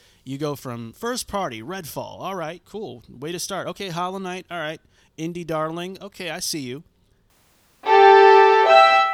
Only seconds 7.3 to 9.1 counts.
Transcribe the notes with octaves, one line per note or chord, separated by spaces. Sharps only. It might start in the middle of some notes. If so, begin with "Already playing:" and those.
G4 A4
E5 G5 E6